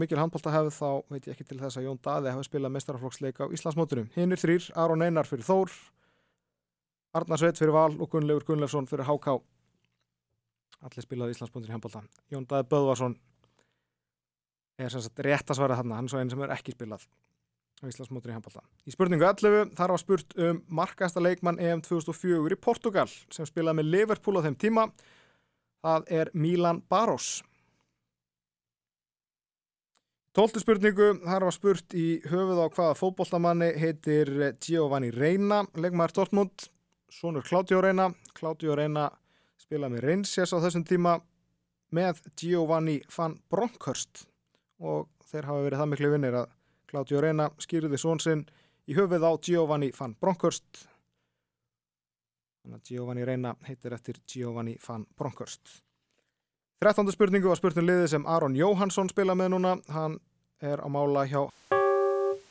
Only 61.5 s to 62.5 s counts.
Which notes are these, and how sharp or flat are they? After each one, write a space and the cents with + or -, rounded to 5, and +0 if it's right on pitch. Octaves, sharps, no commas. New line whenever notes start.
G4 +0 C#5 +0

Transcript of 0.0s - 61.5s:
mikil handbólta hefð þá veit ég ekki til þess að Jón Daði hafi spilað mestaraflokksleik á Íslandsmótunum. Hinn er þrýr, Aron Einar fyrir Þór, Arnar Sveit fyrir Val og Gunnleifur Gunnleifsson fyrir Háká. Allir spilaði Íslandsmótunni í handbólta. Jón Daði Böðvarsson er sem sagt rétt að svara þarna, hann svo einn sem er ekki spilað á Íslandsmótur í handbólta. Í spurningu 11 þar var spurt um markasta leikmann EM 2004 í Portugal sem spilaði með Liverpool á þeim tíma. Það er Milan Barros. Tóltu spurningu, þar var spurt í höfuð á hvaða fótbollamanni heitir Giovanni Reina, leikmaður Dortmund, sonur Claudio Reina. Claudio Reina spilaði með Reynsjæs á þessum tíma með Giovanni van Bronckhorst og þeir hafa verið það miklu vinnir að Claudio Reina skýrði svonsinn í höfuð á Giovanni van Bronckhorst Giovanni Reina heitir eftir Giovanni van Bronckhorst 13. spurningu var spurning liðið sem Aron Jóhansson spila með núna hann er á mála hjá